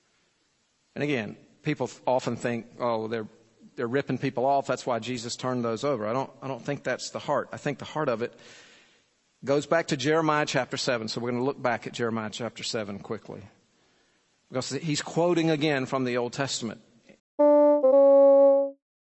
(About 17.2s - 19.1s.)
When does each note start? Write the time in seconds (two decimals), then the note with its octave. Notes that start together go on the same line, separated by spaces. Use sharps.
17.39 D4
17.83 C4
17.92 C#4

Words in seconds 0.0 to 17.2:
And again, people often think, oh, they're, they're ripping people off. That's why Jesus turned those over. I don't, I don't think that's the heart. I think the heart of it goes back to Jeremiah chapter 7. So we're going to look back at Jeremiah chapter 7 quickly. Because he's quoting again from the Old Testament.